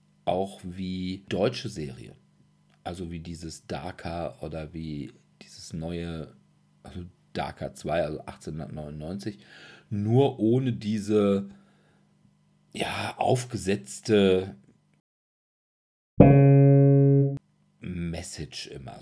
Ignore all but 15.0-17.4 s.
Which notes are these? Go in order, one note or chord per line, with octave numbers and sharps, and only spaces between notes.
C#3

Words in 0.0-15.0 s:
auch wie deutsche Serien. Also wie dieses Darker oder wie dieses neue, also Darker 2, also 1899, nur ohne diese ja, aufgesetzte